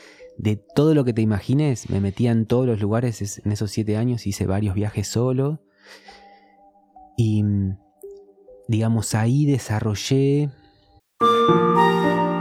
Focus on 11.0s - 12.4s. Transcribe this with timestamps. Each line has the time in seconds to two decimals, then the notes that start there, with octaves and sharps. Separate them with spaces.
11.21 A#3 D6
11.48 F3
11.76 G4 A#5
12.04 D4